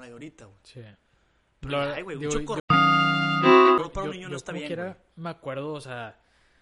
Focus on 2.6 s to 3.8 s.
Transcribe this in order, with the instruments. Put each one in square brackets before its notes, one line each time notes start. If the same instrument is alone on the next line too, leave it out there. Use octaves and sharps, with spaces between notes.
[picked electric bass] D#3 F#3 C#4 [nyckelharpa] F5 [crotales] D#6
[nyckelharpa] C4 E4 [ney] F#4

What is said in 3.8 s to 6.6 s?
para un yo- niño no está bien, quiera. Me acuerdo, o sea,